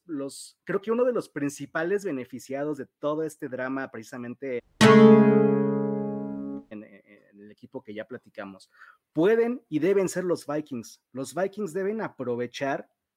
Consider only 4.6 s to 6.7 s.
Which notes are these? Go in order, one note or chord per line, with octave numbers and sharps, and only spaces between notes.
C#3 G#3 A3